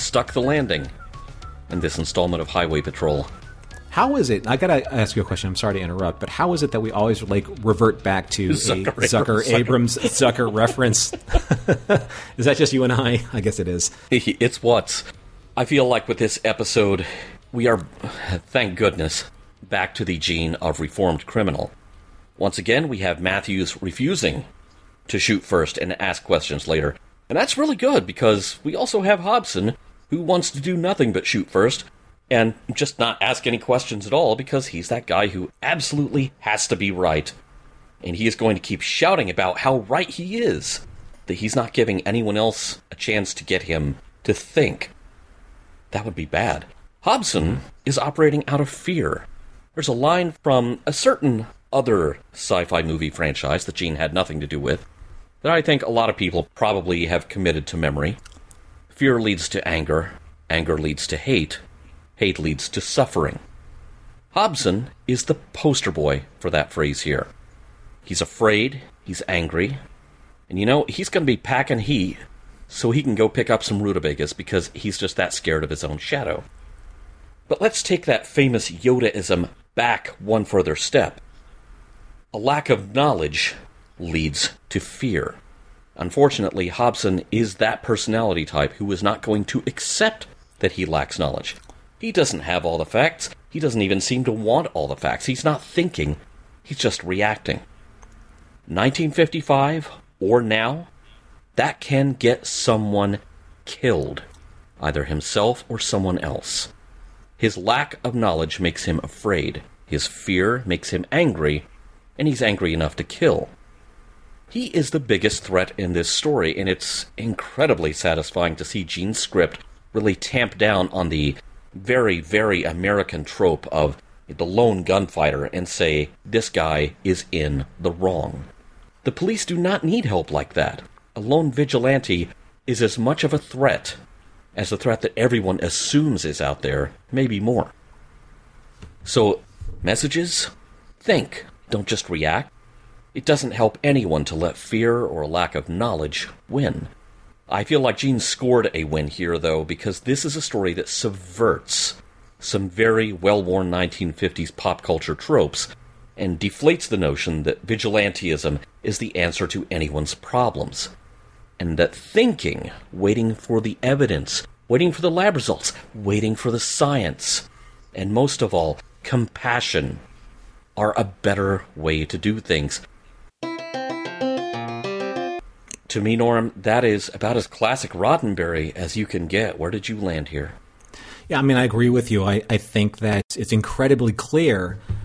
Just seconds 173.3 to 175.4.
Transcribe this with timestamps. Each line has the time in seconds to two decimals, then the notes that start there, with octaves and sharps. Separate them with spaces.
173.43 E4
173.58 E4
173.74 C4
173.90 E4
174.05 F3
174.21 C4
174.37 F4
174.53 A#2
174.68 F4
174.84 G3
175.00 C4
175.16 F4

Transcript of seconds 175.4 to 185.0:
to me, Norm, that is about as classic Roddenberry as you can get. Where did you land here? Yeah, I mean, I agree with you. I, I think that it's incredibly clear